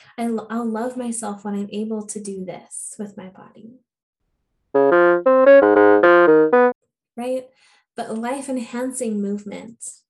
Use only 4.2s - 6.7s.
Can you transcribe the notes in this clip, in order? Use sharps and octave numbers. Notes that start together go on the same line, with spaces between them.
C#3
F3
C4
C#4
G#2
G#2
F3
D#3
B3